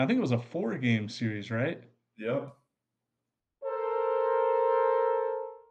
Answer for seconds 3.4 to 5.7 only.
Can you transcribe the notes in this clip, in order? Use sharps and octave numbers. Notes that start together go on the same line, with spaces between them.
A4 A#4 C5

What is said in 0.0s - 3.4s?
I think it was a four game series, right? Yep.